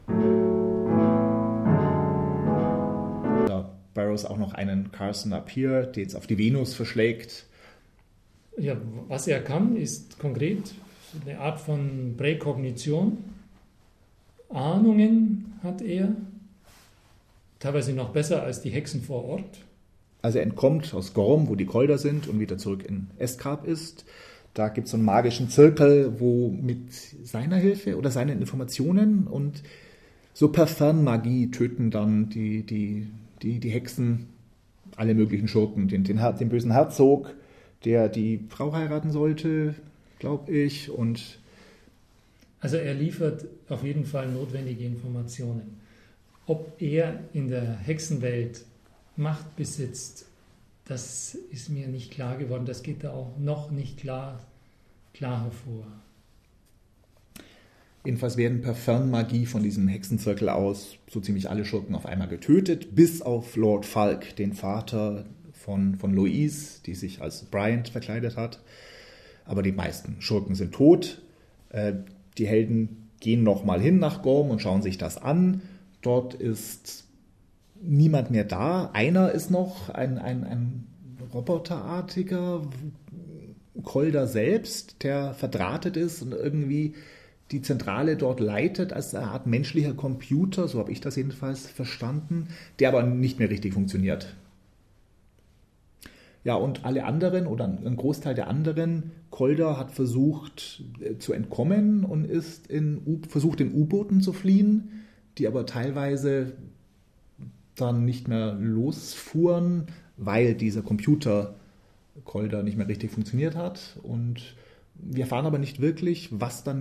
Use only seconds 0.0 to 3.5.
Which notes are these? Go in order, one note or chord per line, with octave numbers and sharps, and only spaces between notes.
A2 F#3 A3
A2 E3 B3 E4
F#2 D3 G#3
G#2 E3 G#3 B3
B2 A3 D4